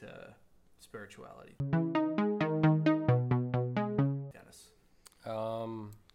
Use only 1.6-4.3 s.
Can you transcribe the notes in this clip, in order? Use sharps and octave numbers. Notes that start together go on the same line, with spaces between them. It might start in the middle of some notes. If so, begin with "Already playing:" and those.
Already playing: C#3
E3
D#4
G#3
D#3
D#3
D#4
B2
B2
B2
G#3
C#3